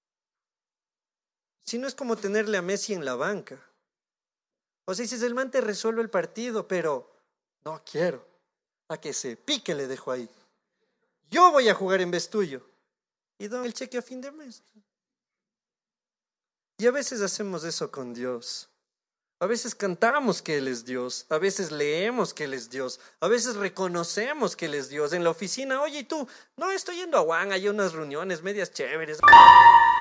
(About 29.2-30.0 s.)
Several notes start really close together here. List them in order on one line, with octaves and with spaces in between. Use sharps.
D6 A6 A#5 B5